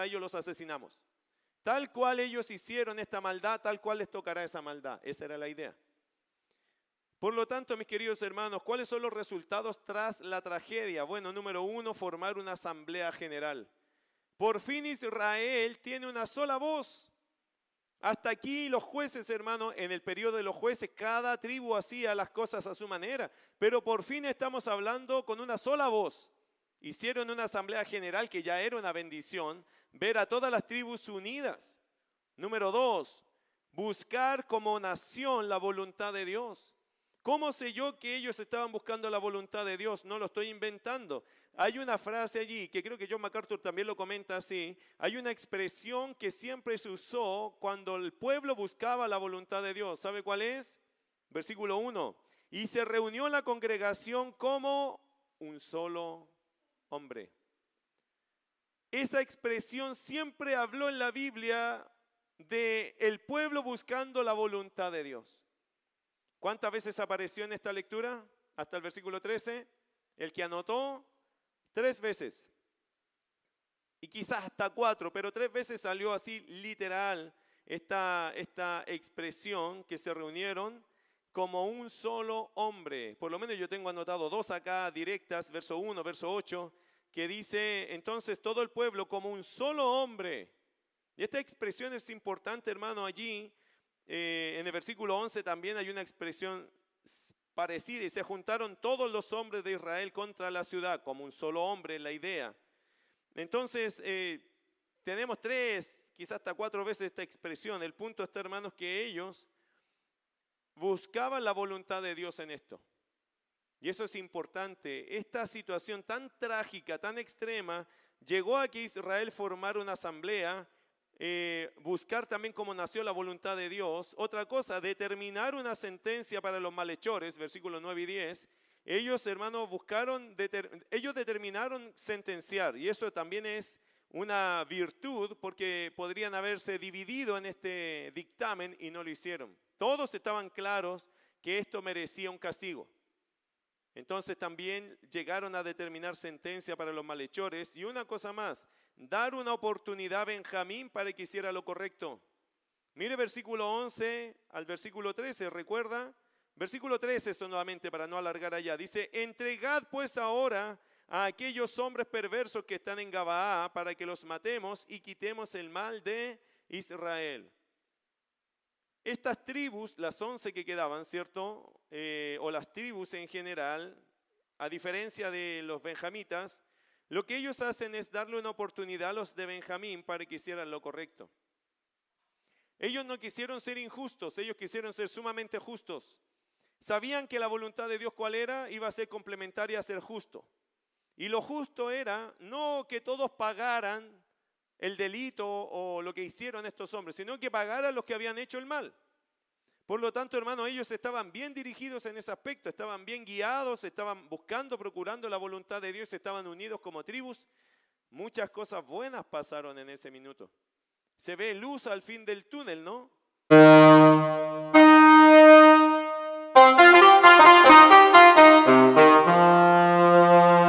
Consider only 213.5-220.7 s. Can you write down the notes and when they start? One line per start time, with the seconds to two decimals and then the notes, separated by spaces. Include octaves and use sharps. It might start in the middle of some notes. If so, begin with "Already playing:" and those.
Already playing: D#3
214.74 D#4
216.55 C4
216.78 F4
216.93 F4
217.01 G4
217.23 F4
217.39 D#4
217.45 F4
217.64 C4
217.69 D#4
217.91 G4
218.13 F4
218.37 D#4
218.67 C3
218.96 D#3
219.27 F3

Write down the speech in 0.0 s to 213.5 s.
a ellos los asesinamos. Tal cual ellos hicieron esta maldad, tal cual les tocará esa maldad. Esa era la idea. Por lo tanto, mis queridos hermanos, ¿cuáles son los resultados tras la tragedia? Bueno, número uno, formar una asamblea general. Por fin Israel tiene una sola voz. Hasta aquí los jueces, hermano, en el periodo de los jueces, cada tribu hacía las cosas a su manera, pero por fin estamos hablando con una sola voz. Hicieron una asamblea general que ya era una bendición, ver a todas las tribus unidas. Número dos, buscar como nación la voluntad de Dios. ¿Cómo sé yo que ellos estaban buscando la voluntad de Dios? No lo estoy inventando. Hay una frase allí que creo que John MacArthur también lo comenta así. Hay una expresión que siempre se usó cuando el pueblo buscaba la voluntad de Dios. ¿Sabe cuál es? Versículo 1. Y se reunió la congregación como un solo hombre. Esa expresión siempre habló en la Biblia de el pueblo buscando la voluntad de Dios. ¿Cuántas veces apareció en esta lectura? Hasta el versículo 13. El que anotó, tres veces. Y quizás hasta cuatro, pero tres veces salió así literal esta, esta expresión que se reunieron como un solo hombre. Por lo menos yo tengo anotado dos acá directas, verso 1, verso 8, que dice entonces todo el pueblo como un solo hombre. Y esta expresión es importante, hermano, allí eh, en el versículo 11 también hay una expresión parecida y se juntaron todos los hombres de Israel contra la ciudad como un solo hombre, la idea. Entonces, eh, tenemos tres, quizás hasta cuatro veces esta expresión. El punto está, hermanos, que ellos buscaban la voluntad de Dios en esto. Y eso es importante. Esta situación tan trágica, tan extrema, llegó a que Israel formara una asamblea eh, buscar también cómo nació la voluntad de Dios. Otra cosa, determinar una sentencia para los malhechores, versículos 9 y 10. Ellos, hermanos, buscaron, ellos determinaron sentenciar y eso también es una virtud porque podrían haberse dividido en este dictamen y no lo hicieron. Todos estaban claros que esto merecía un castigo. Entonces también llegaron a determinar sentencia para los malhechores y una cosa más, dar una oportunidad a Benjamín para que hiciera lo correcto. Mire versículo 11 al versículo 13, ¿recuerda? Versículo 13 solamente para no alargar allá. Dice, entregad pues ahora a aquellos hombres perversos que están en Gabaa para que los matemos y quitemos el mal de Israel. Estas tribus, las once que quedaban, ¿cierto? Eh, o las tribus en general, a diferencia de los benjamitas, lo que ellos hacen es darle una oportunidad a los de Benjamín para que hicieran lo correcto. Ellos no quisieron ser injustos, ellos quisieron ser sumamente justos. Sabían que la voluntad de Dios cuál era, iba a ser complementaria a ser justo. Y lo justo era no que todos pagaran el delito o lo que hicieron estos hombres, sino que pagaran los que habían hecho el mal. Por lo tanto, hermano, ellos estaban bien dirigidos en ese aspecto, estaban bien guiados, estaban buscando, procurando la voluntad de Dios, estaban unidos como tribus. Muchas cosas buenas pasaron en ese minuto. Se ve luz al fin del túnel, ¿no?